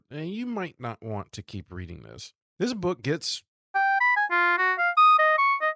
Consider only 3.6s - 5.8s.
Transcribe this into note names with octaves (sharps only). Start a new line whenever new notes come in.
G5
B5
G#5
F4
F#4
F5
D#6
D#5
C#6
D#5